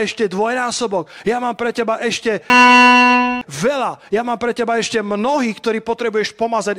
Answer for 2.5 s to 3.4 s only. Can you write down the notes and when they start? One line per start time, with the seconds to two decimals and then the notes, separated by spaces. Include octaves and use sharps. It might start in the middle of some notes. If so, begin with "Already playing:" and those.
Already playing: B3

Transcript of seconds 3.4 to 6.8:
veľa. Ja mám pre teba ešte mnohých, ktorí potrebuješ pomazať.